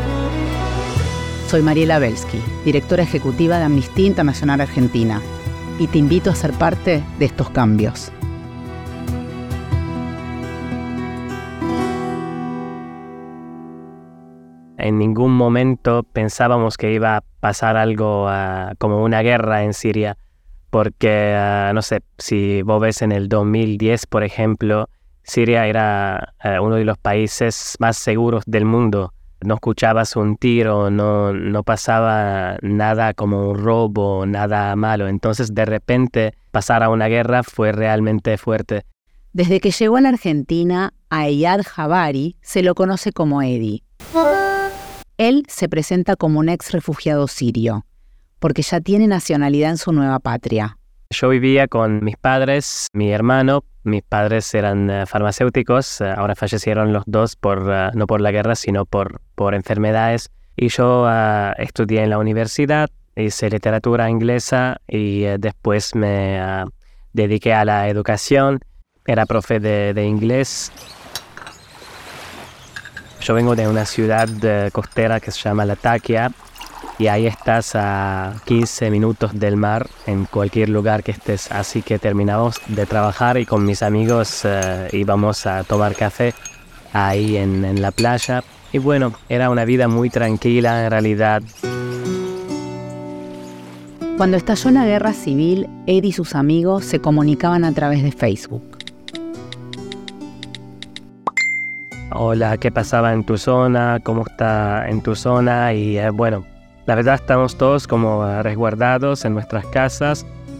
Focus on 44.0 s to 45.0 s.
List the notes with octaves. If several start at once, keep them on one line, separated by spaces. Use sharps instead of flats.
E4
D4
G4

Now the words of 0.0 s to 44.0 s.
Soy Mariela Belsky, directora ejecutiva de Amnistía Internacional Argentina, y te invito a ser parte de estos cambios. En ningún momento pensábamos que iba a pasar algo ah, como una guerra en Siria, porque, ah, no sé, si vos ves en el 2010, por ejemplo, Siria era ah, uno de los países más seguros del mundo. No escuchabas un tiro, no, no pasaba nada como un robo, nada malo. Entonces, de repente, pasar a una guerra fue realmente fuerte. Desde que llegó a la Argentina, a Eyad Jabari se lo conoce como Eddie.